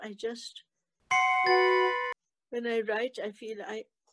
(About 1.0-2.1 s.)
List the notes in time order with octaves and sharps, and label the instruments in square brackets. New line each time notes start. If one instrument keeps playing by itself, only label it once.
[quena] F#5 [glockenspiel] C6 C7 C#7
[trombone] F#4 [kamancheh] B4 B5 [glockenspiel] A6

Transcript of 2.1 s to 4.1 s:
when I write, I feel I